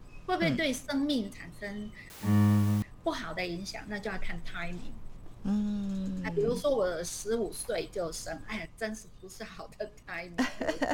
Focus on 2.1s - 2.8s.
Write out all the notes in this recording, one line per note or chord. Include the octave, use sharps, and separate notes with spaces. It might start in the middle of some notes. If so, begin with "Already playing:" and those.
G#2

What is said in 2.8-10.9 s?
不好的影响，那就要看 timing。嗯，啊，比如说我十五岁就生，哎呀，真是不是好的 timing。